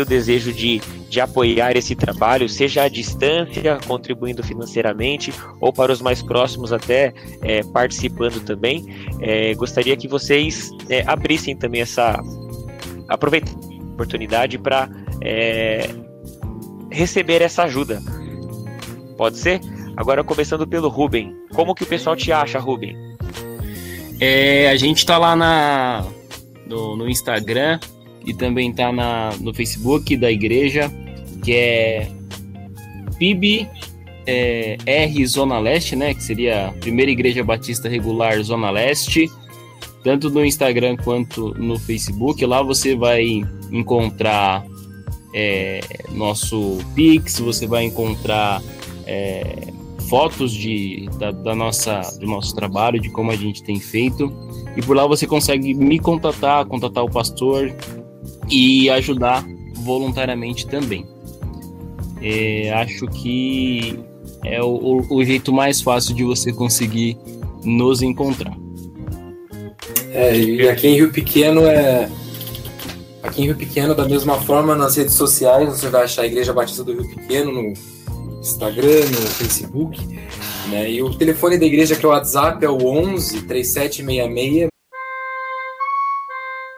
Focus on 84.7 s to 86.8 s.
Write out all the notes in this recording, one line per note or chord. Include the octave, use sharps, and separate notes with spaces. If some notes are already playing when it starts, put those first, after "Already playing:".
C5
C#6
C5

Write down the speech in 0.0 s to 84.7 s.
desejo de, de apoiar esse trabalho, seja à distância, contribuindo financeiramente, ou para os mais próximos até é, participando também, é, gostaria que vocês é, abrissem também essa aproveitar a oportunidade para é, receber essa ajuda. Pode ser? Agora começando pelo Ruben. Como que o pessoal te acha, Ruben? É, a gente tá lá na, no, no Instagram e também tá na, no Facebook da igreja, que é PIB é, R Zona Leste, né? Que seria a Primeira Igreja Batista Regular Zona Leste. Tanto no Instagram quanto no Facebook. Lá você vai encontrar é, nosso Pix, você vai encontrar é, fotos de, da, da, nossa, do nosso trabalho, de como a gente tem feito. E por lá você consegue me contatar, contatar o pastor e ajudar voluntariamente também. É, acho que é o, o, jeito mais fácil de você conseguir nos encontrar. É, e aqui em Rio Pequeno é. Aqui em Rio Pequeno, da mesma forma, nas redes sociais, você vai achar a Igreja Batista do Rio Pequeno no Instagram, no Facebook. Né? E o telefone da igreja, que é o WhatsApp, é o 11 3766